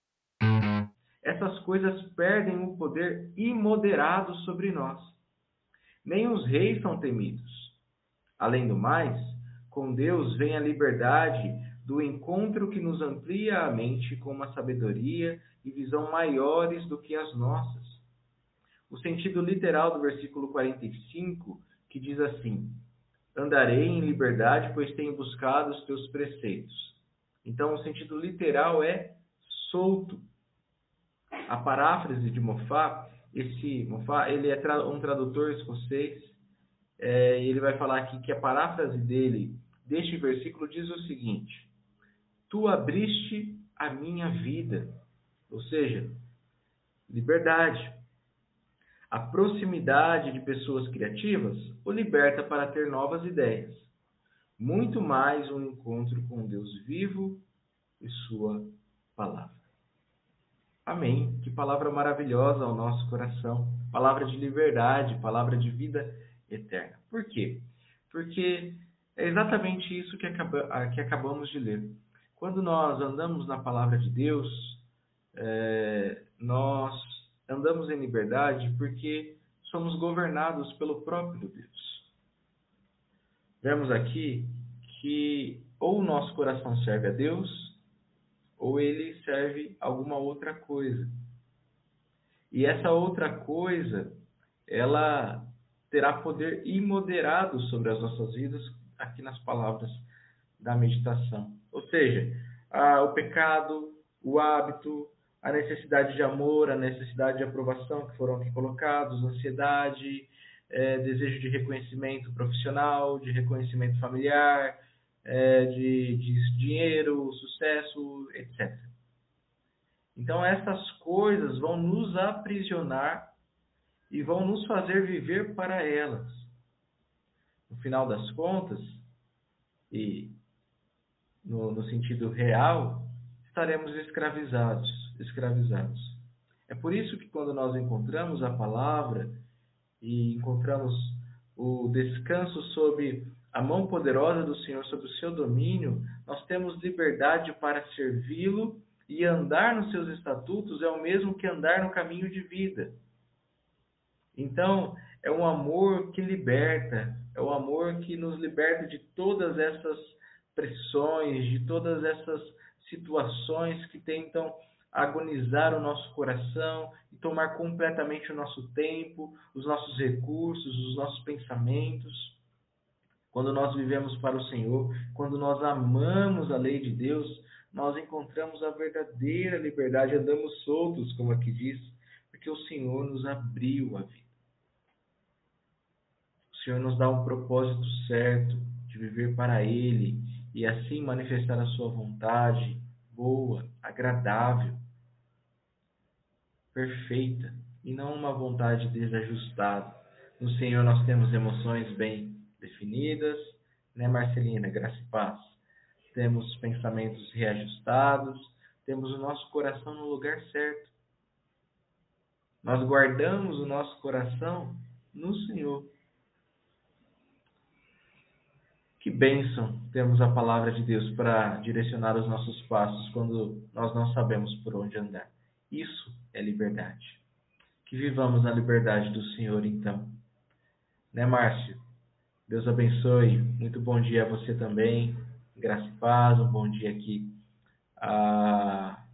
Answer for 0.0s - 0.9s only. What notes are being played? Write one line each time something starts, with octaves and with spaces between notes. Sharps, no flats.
A2
G#2